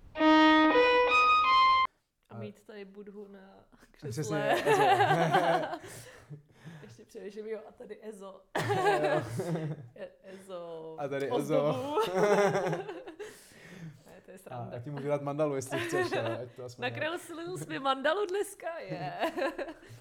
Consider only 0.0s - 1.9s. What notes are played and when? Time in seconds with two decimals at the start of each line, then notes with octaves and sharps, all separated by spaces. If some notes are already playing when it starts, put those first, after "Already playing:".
0.18 D#4
0.73 B4
1.09 D#6
1.46 C6